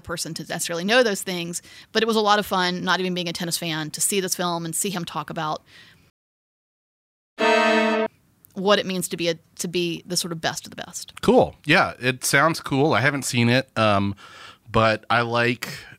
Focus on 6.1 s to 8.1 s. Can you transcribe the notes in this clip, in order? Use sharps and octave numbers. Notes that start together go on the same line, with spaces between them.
A3 A#3 D#4 E5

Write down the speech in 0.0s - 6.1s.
person to necessarily know those things, but it was a lot of fun, not even being a tennis fan, to see this film and see him talk about